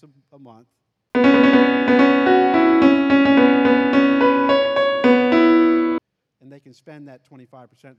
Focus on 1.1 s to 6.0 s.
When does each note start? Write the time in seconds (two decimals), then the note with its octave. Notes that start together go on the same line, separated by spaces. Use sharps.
1.15 B3
1.24 C#4
1.34 B3
1.44 C#4
1.53 B3
1.88 B3
1.99 C#4
2.26 F#4
2.54 E4
2.82 C#4
3.10 C#4
3.25 C#4
3.37 B3
3.65 B3
3.93 C#4
4.21 B4
4.49 C#5
4.76 C#5
5.04 B3
5.32 E4